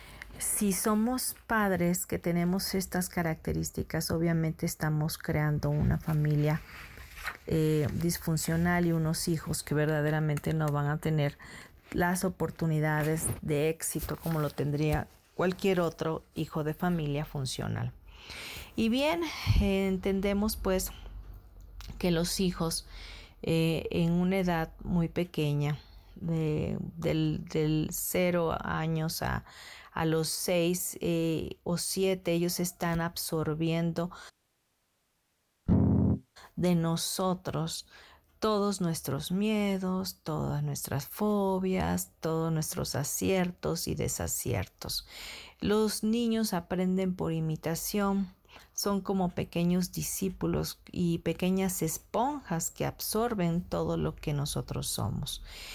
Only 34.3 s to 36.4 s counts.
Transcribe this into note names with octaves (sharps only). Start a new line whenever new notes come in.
F2 G#2 C3